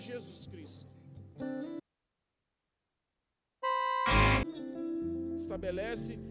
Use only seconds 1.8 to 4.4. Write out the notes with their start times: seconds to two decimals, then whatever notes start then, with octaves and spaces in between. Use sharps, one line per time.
3.63 C5 B5
4.07 G#1 A#3 C4 C#4